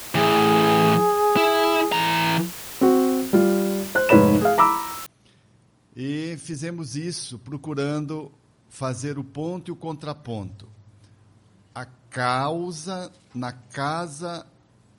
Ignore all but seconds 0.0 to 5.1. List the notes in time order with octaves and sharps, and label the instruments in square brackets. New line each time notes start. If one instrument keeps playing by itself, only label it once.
[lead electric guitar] A2 E3 [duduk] G#4
[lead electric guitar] E4
E3 A#5
[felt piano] C4 F#4
G3 F4
C5 F#6
F1 G#2 B4 C#5 B5 E7
G#4 F5
A#5 B5 D6 E6